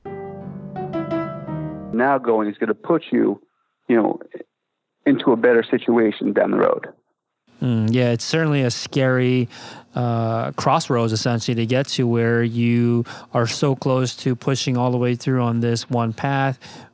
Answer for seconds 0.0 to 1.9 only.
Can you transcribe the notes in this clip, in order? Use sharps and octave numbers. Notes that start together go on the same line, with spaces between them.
G2 D3 F3 A#3 G4
D2 D3 F#3 B3
G2 D3 F3 G#3 F#4
E4
E2 C3 F3 A3 C4 E4
D#2 D#3 G3 A#3 D#4